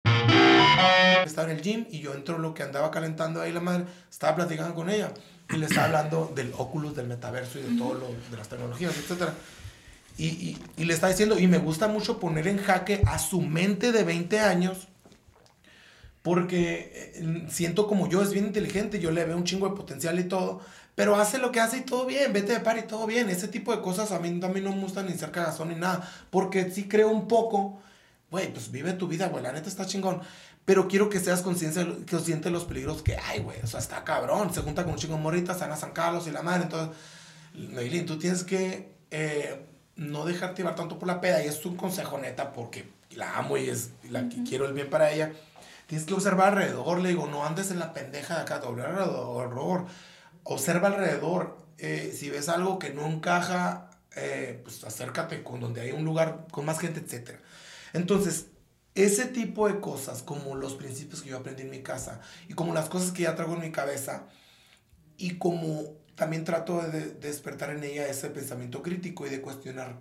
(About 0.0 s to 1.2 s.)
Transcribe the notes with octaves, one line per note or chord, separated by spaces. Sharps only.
A#2
E4 G4
D2 B5
C#5 F#5